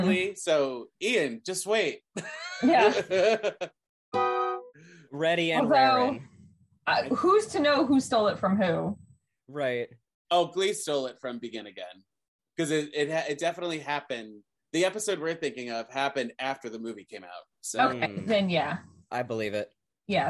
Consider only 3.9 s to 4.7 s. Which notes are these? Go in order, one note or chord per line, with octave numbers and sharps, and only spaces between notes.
F#4 B4 G5 D#6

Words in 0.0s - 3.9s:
Glee, so Ian, just wait. Yeah.